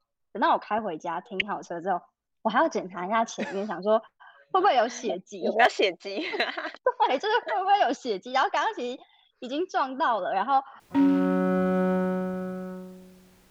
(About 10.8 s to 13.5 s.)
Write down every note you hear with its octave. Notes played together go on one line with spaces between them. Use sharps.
F#3 C#4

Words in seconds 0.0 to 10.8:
等到我开回家停好车之后，我还要检查一下前面，想说会不会有血迹，有没有血迹？对，就是会不会有血迹。然后刚刚其实已经撞到了，然后